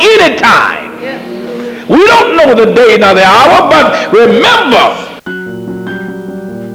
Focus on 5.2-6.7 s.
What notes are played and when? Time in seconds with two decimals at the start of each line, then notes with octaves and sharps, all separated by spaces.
5.26 F#3 F#6
5.46 A#2
5.67 F#3
5.87 G3 G6
6.08 G3
6.28 G3
6.48 A#2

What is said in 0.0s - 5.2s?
anytime. We don't know the day nor the hour, but remember,